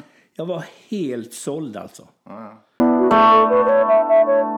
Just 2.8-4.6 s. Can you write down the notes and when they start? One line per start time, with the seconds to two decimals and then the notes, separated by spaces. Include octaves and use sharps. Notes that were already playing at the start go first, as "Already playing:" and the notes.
Already playing: B3 D4 E4
2.99 F#4
3.10 A3 G#4
3.30 A4
3.49 B4
3.65 B4
3.68 C#5
3.87 E5
4.08 E5
4.27 C#5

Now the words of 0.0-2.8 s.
Jag var helt såld alltså. Ja, ja.